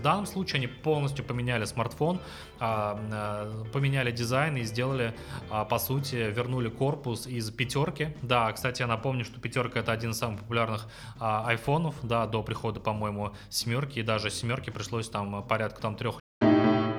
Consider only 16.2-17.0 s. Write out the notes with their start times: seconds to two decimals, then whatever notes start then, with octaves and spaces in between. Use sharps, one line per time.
16.41 A2 D#4 G4
16.64 A2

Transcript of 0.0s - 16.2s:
В данном случае они полностью поменяли смартфон, а, а, поменяли дизайн и сделали, а, по сути, вернули корпус из пятерки. Да, кстати, я напомню, что пятерка это один из самых популярных а, айфонов, да, до прихода, по-моему, семерки, и даже семерки пришлось там порядка там трех